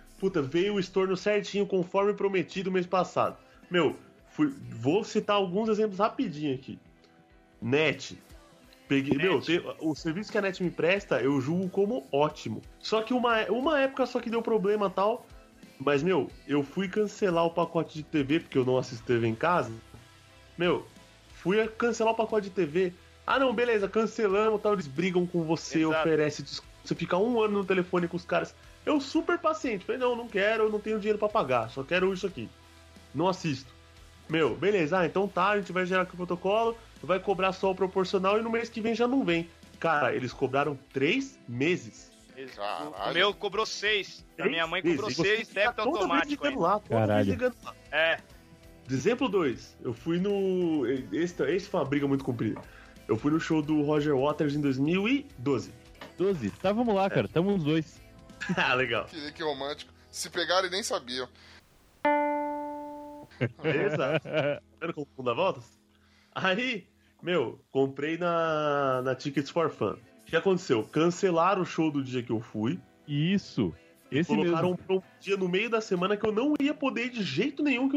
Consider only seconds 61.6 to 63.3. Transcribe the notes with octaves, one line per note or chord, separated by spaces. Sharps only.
D4